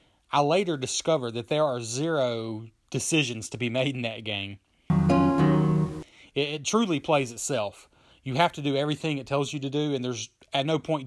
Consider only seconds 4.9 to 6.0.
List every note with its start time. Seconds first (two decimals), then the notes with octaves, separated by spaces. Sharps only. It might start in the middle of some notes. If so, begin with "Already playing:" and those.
Already playing: F2 D#3 F#3
5.10 C#4 F4
5.38 D#2 D#3 F#3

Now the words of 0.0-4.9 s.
I later discovered that there are zero decisions to be made in that game.